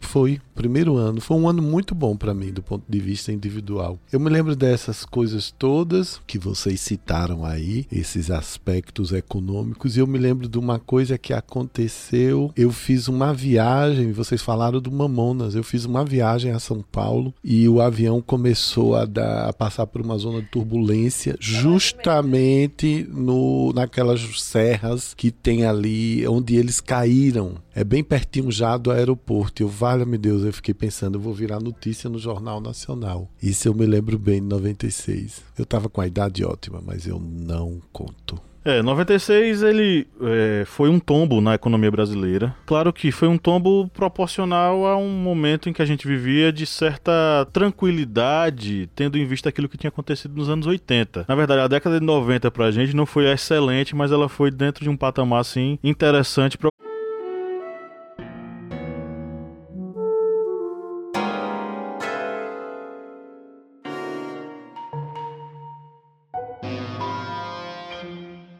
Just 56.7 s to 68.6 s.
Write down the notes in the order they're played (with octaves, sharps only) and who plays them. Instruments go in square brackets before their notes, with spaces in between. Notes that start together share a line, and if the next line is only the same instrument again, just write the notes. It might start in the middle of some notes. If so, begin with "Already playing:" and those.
[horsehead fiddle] A4
F#4
E5
[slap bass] A#2 F3
[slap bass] D#2 [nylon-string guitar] E3 B3 C#5
[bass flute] F#3
A4
F#4
F4
[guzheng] G3 G#3 A#3 B3 C#4 D#4
F4 G#4 A4 B4 E5
[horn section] B2 A#3 [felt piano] D3 E4 [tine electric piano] F#4 C5 C#5 [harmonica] A#4
[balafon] A#5
D3
A#5
[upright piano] B4 F#5
[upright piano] G#1 [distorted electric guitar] B2
[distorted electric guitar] F3 [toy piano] G4 B5
[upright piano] D7 G7